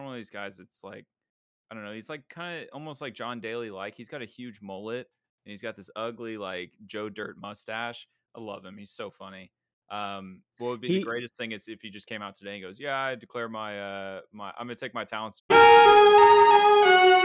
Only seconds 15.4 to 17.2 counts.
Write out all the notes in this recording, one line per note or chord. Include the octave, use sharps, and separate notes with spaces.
A#4 G#5
G#4
A#5
G#4 G#5
F#4 F#5